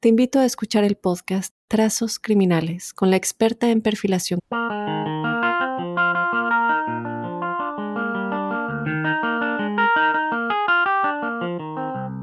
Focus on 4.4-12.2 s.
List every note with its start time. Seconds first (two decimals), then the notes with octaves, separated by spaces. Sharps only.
4.52 A#3
4.70 G#3
4.87 D#3
5.06 D#3
5.24 A#3
5.43 F4
5.61 C4
5.79 F3
5.97 F4
6.15 F4
6.33 A#3
6.51 A#4
6.69 D#4
6.87 A#2
7.05 D4
7.24 F3
7.42 F4
7.60 D4
7.78 G#3
7.96 A#3
8.15 G3
8.32 D4
8.51 A#3
8.68 D2
8.86 D#3
9.04 D#4
9.23 A#3
9.41 D4
9.59 G#3
9.78 A#4
9.96 D#4
10.14 D#4
10.32 A#3
10.50 G#4
10.68 F4
10.86 G4
11.04 D4
11.22 A#3
11.41 F3
11.59 D#3
11.77 C4
11.95 C2